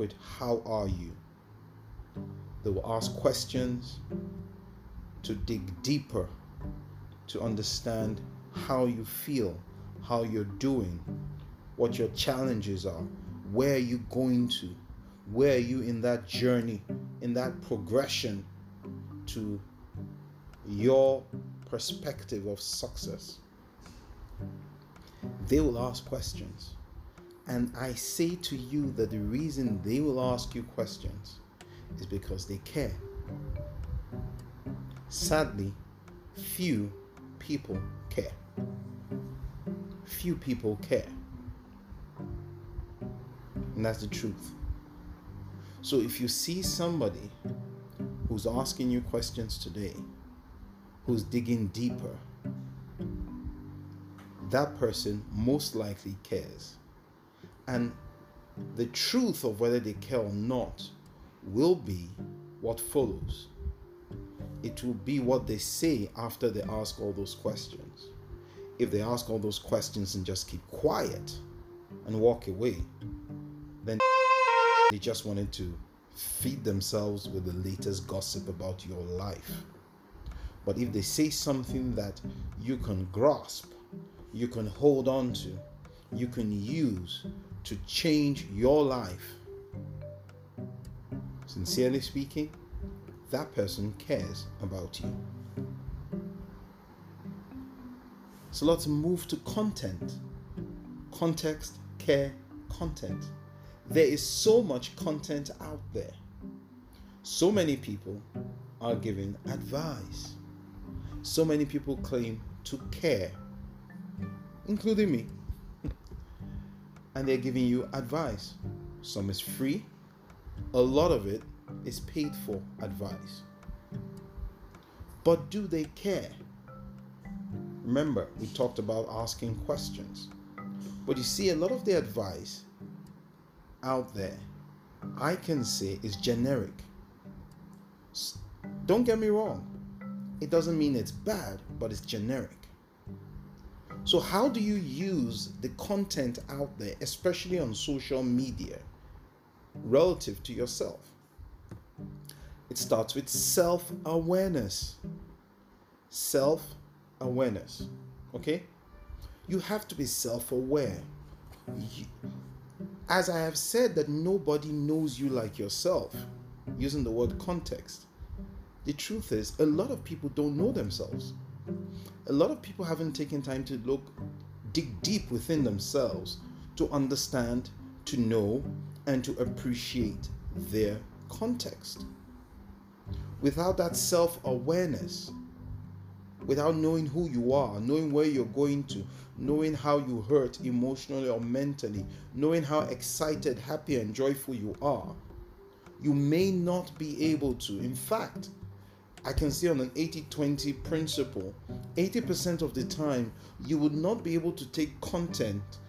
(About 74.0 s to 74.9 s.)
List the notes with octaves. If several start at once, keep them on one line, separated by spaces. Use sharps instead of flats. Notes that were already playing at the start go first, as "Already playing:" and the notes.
Already playing: C5
A#4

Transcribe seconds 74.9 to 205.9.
they just wanted to feed themselves with the latest gossip about your life. But if they say something that you can grasp, you can hold on to, you can use to change your life, sincerely speaking, that person cares about you. So let's move to content. Context, care, content. There is so much content out there. So many people are giving advice. So many people claim to care, including me. and they're giving you advice. Some is free, a lot of it is paid for advice. But do they care? Remember, we talked about asking questions. But you see, a lot of the advice out there, I can say, is generic. Don't get me wrong, it doesn't mean it's bad, but it's generic. So, how do you use the content out there, especially on social media, relative to yourself? It starts with self awareness. Self awareness. Okay? You have to be self aware. As I have said, that nobody knows you like yourself, using the word context. The truth is, a lot of people don't know themselves. A lot of people haven't taken time to look, dig deep within themselves to understand, to know, and to appreciate their context. Without that self awareness, without knowing who you are, knowing where you're going to, knowing how you hurt emotionally or mentally, knowing how excited, happy, and joyful you are, you may not be able to. In fact, I can see on an 80 20 principle, 80% of the time, you would not be able to take content